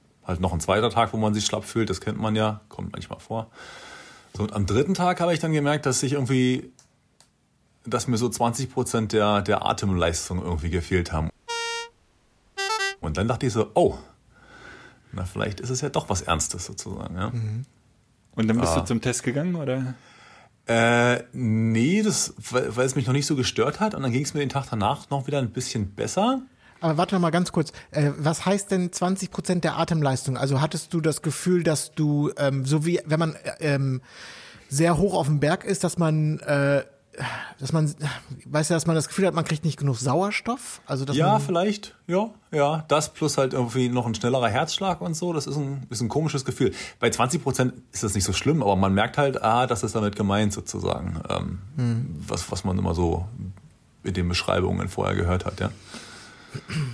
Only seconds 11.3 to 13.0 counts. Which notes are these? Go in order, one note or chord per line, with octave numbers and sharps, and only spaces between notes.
A#4
G4
A4
G4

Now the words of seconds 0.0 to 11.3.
halt noch ein zweiter Tag, wo man sich schlapp fühlt, das kennt man ja, kommt manchmal vor. So, und am dritten Tag habe ich dann gemerkt, dass ich irgendwie, dass mir so 20 Prozent der, der Atemleistung irgendwie gefehlt haben.